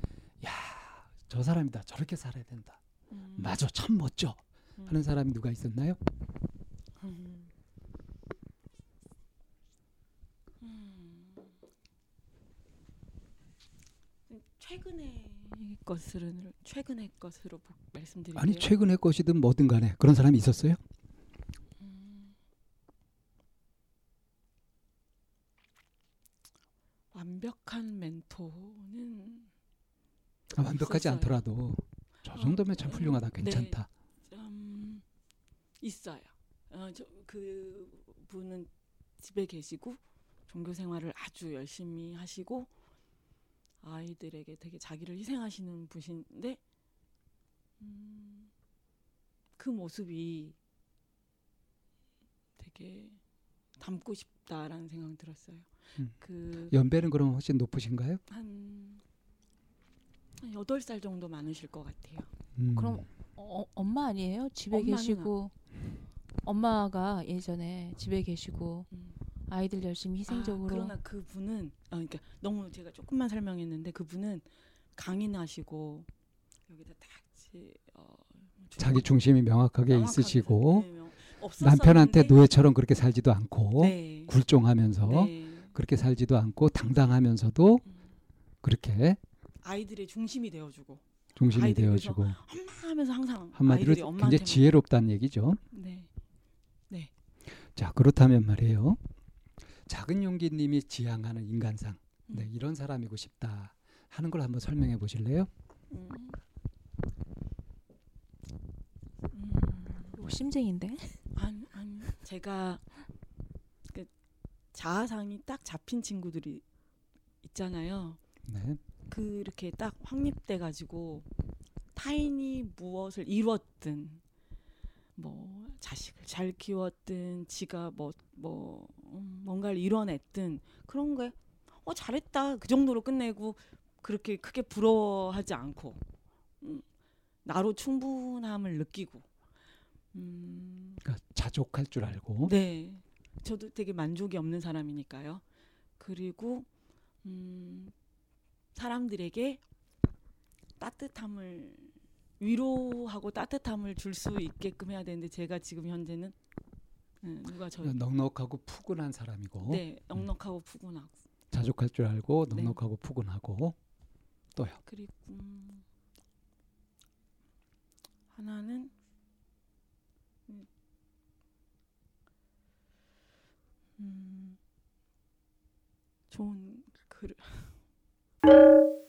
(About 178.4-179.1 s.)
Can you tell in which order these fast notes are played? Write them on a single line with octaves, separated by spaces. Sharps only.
D#4 C#5 D5